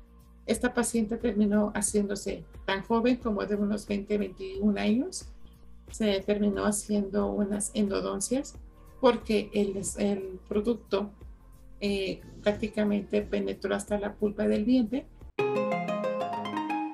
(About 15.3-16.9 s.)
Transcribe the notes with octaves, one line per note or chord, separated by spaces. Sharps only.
C3 G#4
G#3 C5
F3 F5
G#3 D#5
G#3 C5
G#2 F5
G#2 A#5
C6
D#4 A#5
D#4 G#5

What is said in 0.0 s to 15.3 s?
Esta paciente terminó haciéndose tan joven como de unos 20, 21 años. Se terminó haciendo unas endodoncias porque el, producto eh, prácticamente penetró hasta la pulpa del diente,